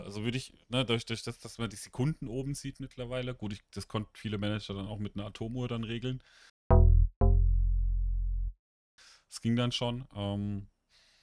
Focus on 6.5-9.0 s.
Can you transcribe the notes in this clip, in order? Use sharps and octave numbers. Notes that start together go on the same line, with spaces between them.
E1
F1